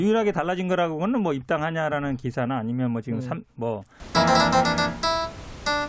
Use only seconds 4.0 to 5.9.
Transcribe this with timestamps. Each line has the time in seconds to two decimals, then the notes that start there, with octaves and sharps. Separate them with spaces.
4.15 F2 E3 A#3 E4
4.28 C4
4.35 E4
4.40 D4
4.53 C4
4.65 D4
4.78 D4
5.03 E4
5.67 D4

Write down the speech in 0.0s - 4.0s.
유일하게 달라진 거라고는 뭐 입당하냐라는 기사나 아니면 뭐 지금 음. 삼, 뭐